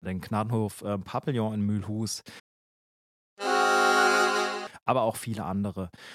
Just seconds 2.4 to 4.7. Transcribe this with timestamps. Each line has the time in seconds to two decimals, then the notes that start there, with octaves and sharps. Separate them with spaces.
3.41 G#3 C4 F#4 F6